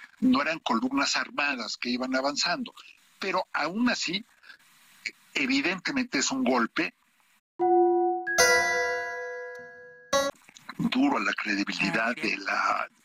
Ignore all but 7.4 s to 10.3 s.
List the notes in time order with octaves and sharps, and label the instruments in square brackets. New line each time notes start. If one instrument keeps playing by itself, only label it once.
[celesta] F4 F#5
G#6
[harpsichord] B4 F5
C#4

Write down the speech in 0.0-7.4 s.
no eran columnas armadas que iban avanzando, pero aún así, evidentemente es un golpe